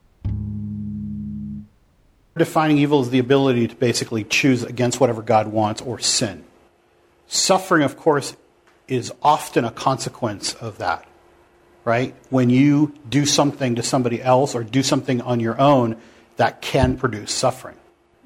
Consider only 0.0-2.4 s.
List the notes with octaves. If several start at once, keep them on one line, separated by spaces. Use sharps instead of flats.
D2 G#2